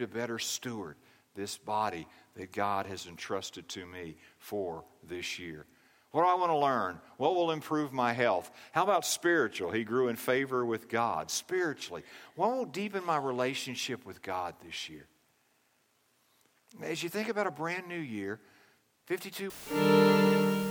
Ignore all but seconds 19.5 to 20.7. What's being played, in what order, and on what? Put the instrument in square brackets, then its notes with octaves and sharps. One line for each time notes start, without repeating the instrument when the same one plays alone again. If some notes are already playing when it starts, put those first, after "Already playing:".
[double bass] D#3 G3 [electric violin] D4 A4 [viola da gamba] A#4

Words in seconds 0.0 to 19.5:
to better steward this body that God has entrusted to me for this year? What do I want to learn? What will improve my health? How about spiritual? He grew in favor with God. Spiritually, what will deepen my relationship with God this year? As you think about a brand new year, 52